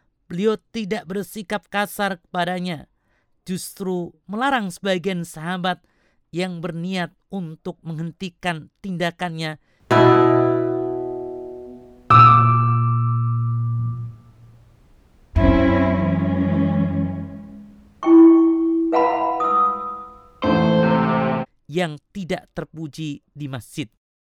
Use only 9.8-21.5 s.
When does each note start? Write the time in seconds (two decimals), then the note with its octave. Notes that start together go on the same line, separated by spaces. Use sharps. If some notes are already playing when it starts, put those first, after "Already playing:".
9.91 B2 E4
12.10 A#2 D6 E6
15.36 F#2 C4 C#4 E4
15.95 E3 G#3 C#4
18.03 E4 G5 C#6
18.92 B4 F5 F#5 A#5 B5
19.40 D#6 E6
20.43 A1 G#2 A3 C5
20.83 C3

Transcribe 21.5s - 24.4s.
yang tidak terpuji di masjid.